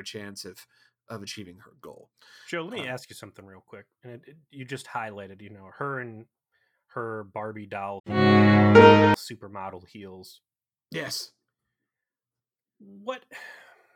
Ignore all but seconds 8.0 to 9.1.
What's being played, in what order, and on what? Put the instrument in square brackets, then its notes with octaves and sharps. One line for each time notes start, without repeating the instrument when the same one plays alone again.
[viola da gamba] G#2 [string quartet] C#3 F#4
[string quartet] D#4 A4 [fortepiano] A#4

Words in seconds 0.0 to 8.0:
chance of of achieving her goal. Joe, let me um, ask you something real quick. And it, it, you just highlighted, you know, her and her Barbie doll